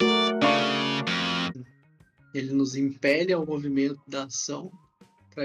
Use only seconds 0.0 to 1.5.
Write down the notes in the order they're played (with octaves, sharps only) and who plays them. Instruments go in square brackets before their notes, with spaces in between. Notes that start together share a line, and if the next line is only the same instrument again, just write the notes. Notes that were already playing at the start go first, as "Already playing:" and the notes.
[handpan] A3 F#4 A#4 [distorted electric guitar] D5
[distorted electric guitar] C#3 [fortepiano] D4 F5 C#6
[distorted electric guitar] F2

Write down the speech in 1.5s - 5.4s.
né? Ele nos impele ao movimento da ação para